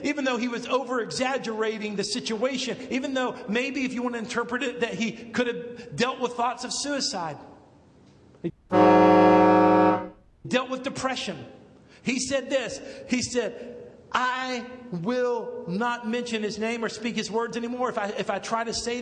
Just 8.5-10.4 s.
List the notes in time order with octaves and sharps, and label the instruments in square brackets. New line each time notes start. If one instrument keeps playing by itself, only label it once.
[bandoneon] G#2 F#3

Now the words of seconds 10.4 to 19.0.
dealt with depression. He said this He said, I will not mention his name or speak his words anymore. If I, if I try to say